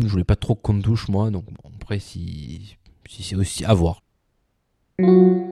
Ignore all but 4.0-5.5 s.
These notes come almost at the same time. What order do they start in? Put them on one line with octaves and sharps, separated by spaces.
F#3 F4 F#4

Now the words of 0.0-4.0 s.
que je voulais pas trop qu'on touche moi, donc bon, après si si c'est aussi à voir,